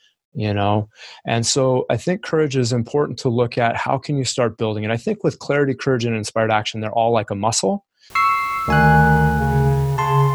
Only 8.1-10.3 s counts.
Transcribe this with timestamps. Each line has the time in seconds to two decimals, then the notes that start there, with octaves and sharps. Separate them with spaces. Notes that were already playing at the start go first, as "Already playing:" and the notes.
8.15 C#6 E6 C7
8.68 D2 D#3 G#5 F#6
9.39 C#3
9.98 C#3 A5 C6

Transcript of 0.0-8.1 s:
you know? And so i think courage is important to look at how can you start building. And i think with clarity courage and inspired action they're all like a muscle.